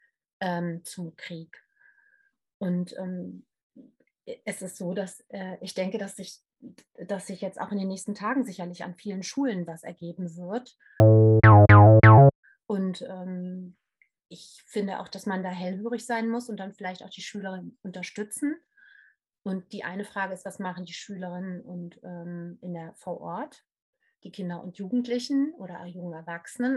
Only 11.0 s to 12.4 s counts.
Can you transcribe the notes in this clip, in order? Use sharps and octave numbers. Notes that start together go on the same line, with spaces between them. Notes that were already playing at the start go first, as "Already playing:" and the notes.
Already playing: A2
A2
G#2
G#2
A2
A2
C#3